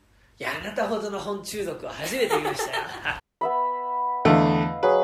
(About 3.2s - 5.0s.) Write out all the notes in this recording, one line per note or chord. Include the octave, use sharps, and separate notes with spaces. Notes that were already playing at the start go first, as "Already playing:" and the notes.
B3 E5 B5
E2 D3 A3 D#5 F5
F#3 G#4 B4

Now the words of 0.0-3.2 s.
「いやあなたほどの本中毒は初めて見ましたよ」